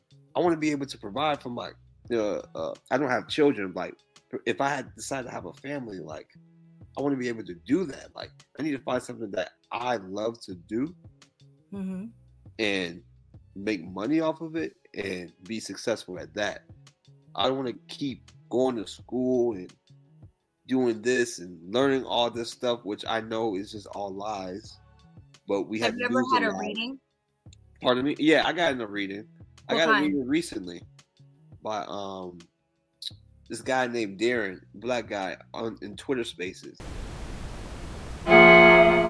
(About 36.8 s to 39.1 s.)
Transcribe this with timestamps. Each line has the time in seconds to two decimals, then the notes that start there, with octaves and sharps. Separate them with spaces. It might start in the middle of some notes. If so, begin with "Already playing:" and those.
38.27 F3 A#3 G#4 E5 F#5